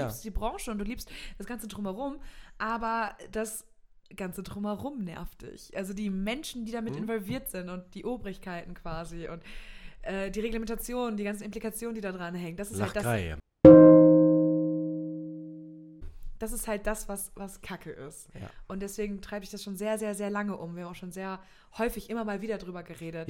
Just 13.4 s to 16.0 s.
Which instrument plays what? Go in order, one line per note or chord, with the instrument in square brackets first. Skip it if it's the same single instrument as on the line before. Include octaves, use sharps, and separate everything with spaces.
[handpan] E3 D#4 C5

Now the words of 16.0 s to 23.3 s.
das ist halt das, was, was Kacke ist. Ja. Und deswegen treibe ich das schon sehr, sehr, sehr lange um. Wir haben auch schon sehr häufig immer mal wieder drüber geredet.